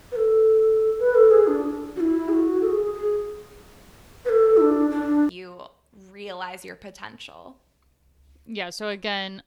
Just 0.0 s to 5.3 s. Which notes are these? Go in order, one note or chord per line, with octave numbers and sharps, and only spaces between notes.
B4
A4
B4
A4
G#4
D4
F#4
E4
G#4
F#4
A4
G#4
G#4
B4
A4
E4
D4
D4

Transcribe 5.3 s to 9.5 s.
you realize your potential. Yeah so again